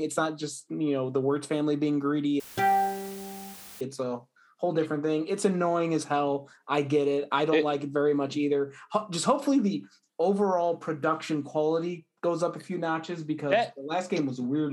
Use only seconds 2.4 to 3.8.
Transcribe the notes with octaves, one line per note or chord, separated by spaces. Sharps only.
G3 G4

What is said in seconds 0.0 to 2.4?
It's not just you know the Wirtz family being greedy.